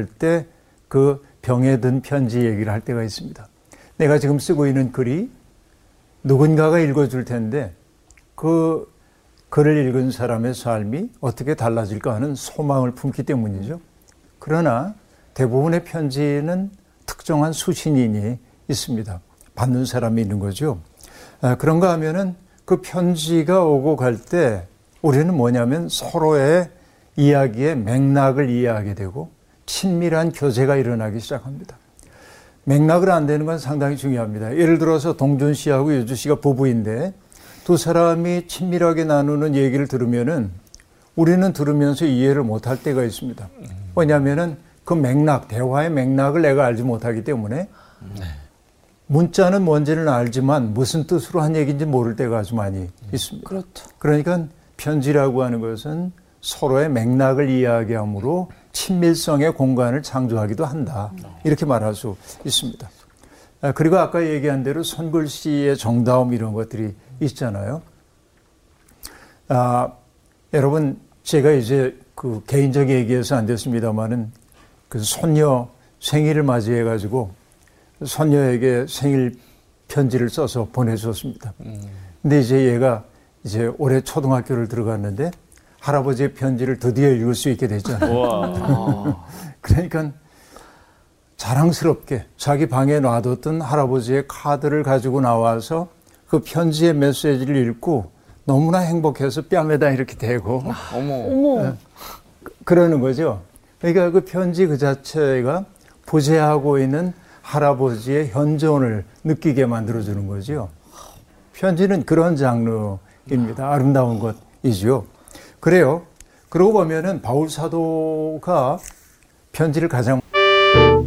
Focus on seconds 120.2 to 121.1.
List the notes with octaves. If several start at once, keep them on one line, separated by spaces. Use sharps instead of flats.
G4 D5
D#2 B2 D#3 A4